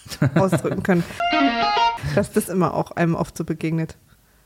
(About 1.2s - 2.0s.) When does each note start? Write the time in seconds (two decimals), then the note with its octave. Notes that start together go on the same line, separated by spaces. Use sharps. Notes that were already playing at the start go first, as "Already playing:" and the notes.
Already playing: F5
1.33 D#4
1.40 C#4
1.47 A#3
1.62 G#4
1.76 A#4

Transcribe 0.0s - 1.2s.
ausdrücken können,